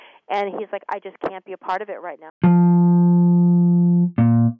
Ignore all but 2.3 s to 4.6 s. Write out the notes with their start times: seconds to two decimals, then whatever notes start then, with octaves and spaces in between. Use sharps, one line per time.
2.44 F3
4.18 A#2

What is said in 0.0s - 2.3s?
And he's like, "I just can't be a part of it right now."